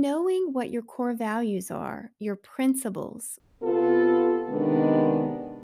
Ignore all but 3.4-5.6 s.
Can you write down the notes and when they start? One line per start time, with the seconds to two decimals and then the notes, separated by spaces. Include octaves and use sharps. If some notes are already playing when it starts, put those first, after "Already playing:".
3.62 C3 B3 F4 A4
4.48 C3 D#3 G#3 B3 D4